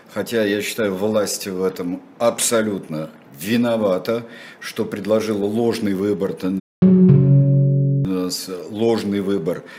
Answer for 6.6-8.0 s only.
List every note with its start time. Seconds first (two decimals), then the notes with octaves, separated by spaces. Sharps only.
6.82 F#3
7.09 C#3